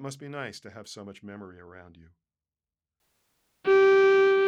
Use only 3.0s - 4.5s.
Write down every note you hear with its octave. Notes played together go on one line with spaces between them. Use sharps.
G4